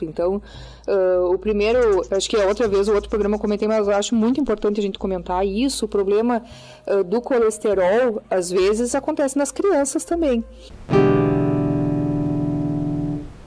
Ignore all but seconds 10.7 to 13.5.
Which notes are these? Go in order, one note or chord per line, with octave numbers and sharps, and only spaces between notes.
E2 B2 D3 G#3 G4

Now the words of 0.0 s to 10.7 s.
Então, uh, o primeiro, acho que a outra vez, o outro programa eu comentei, mas eu acho muito importante a gente comentar isso. O problema uh, do colesterol, às vezes, acontece nas crianças também.